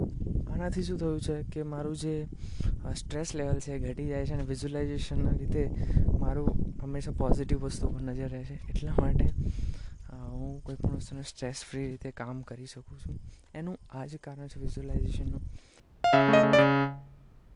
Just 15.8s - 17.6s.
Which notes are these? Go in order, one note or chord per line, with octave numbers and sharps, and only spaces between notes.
F5
C#3 E5
A3
D#5
C#3
D5
C#3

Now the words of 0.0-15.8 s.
આનાથી શું થયું છે કે મારું જે સ્ટ્રેસ લેવલ છે ઘટી જાય છે અને વિઝ્યુલાઇઝેશનના લીધે મારું હંમેશા પોઝિટિવ વસ્તુ પર નજર રહે છે. એટલા માટે હું કોઈ પણ વસ્તુને સ્ટ્રેસ ફ્રી રીતે કામ કરી શકું છું. એનું આ જ કારણ છે વિઝ્યુલાઇઝેશનનું